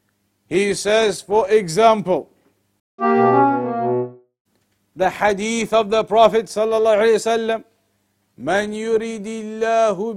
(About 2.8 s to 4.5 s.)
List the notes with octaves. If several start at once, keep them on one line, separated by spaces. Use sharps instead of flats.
A#3 G4
B2
C#4
B2
A#3
B2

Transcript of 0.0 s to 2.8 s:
He says, for example,